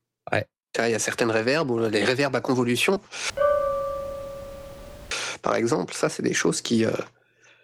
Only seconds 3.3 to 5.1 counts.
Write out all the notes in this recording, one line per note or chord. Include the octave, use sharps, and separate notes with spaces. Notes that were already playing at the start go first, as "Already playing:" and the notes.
C#5 D5 D6